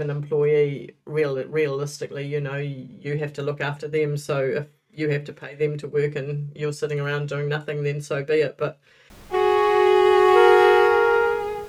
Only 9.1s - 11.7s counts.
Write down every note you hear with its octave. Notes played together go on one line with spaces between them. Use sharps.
F#4 G#4
A#4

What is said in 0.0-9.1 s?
an employee, real realistically, you know you have to look after them. So if you have to pay them to work and you're sitting around doing nothing, then so be it. But